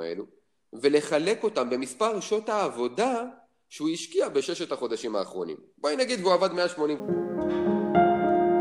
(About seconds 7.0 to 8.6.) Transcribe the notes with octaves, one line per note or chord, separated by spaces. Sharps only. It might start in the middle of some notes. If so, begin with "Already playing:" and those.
Already playing: G#3 C4
F3
D#4
G#3
F3 F5
D#4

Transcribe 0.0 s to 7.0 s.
האלו ולחלק אותם במספר שעות העבודה שהוא השקיע בששת החודשים האחרונים. בואי נגיד והוא עבד 180